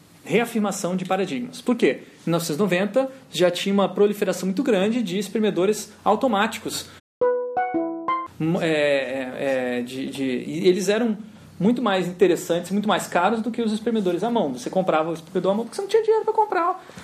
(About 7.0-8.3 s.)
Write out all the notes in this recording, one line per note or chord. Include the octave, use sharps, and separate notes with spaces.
B4
F#5
E4
C6